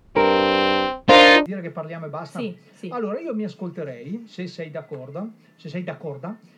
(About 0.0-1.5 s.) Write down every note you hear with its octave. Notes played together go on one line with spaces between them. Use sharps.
G2 C4 A#4
D4 D#4 F4 A#4 C5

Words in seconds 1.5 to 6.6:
dire che parliamo e basta. Sì, sì. Allora io mi ascolterei, se sei d'accordo, se sei d'accordo,